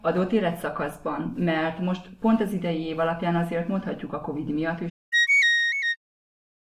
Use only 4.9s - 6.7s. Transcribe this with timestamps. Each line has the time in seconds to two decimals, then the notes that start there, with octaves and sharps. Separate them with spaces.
5.13 A#6
5.28 C#7
5.42 A#6
5.72 C#7
5.82 A#6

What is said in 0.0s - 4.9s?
Adott életszakaszban, mert most pont az idei év alapján azért mondhatjuk a Covid miatt, hogy